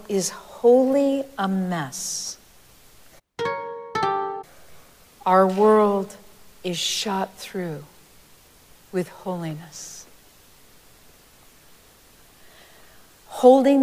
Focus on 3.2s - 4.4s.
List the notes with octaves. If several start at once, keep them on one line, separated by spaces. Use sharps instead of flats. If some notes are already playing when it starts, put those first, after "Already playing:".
A#4
C#5
A4
G4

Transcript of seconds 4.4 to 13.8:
Our world is shot through with holiness. Holding